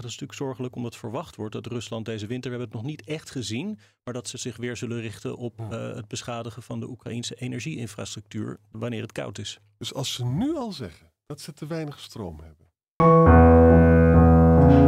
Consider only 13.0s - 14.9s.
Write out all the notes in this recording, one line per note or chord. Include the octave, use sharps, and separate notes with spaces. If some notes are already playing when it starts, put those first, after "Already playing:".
Already playing: E3 C#6
E2
E3
E2
C#3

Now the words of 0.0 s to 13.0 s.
Dat is natuurlijk zorgelijk, omdat verwacht wordt dat Rusland deze winter, we hebben het nog niet echt gezien, maar dat ze zich weer zullen richten op eh, het beschadigen van de Oekraïnse energieinfrastructuur wanneer het koud is. Dus als ze nu al zeggen dat ze te weinig stroom hebben.